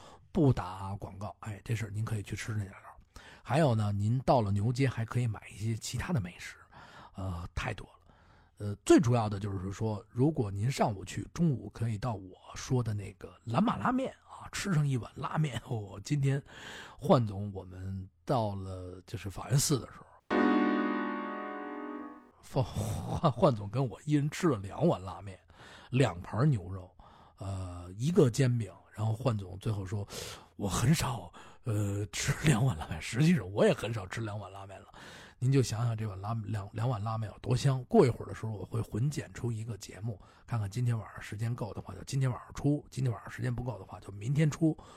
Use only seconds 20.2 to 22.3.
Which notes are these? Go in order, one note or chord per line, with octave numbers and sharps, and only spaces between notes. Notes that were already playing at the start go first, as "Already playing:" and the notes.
G#3 B3 D4 D#4 F4 F#4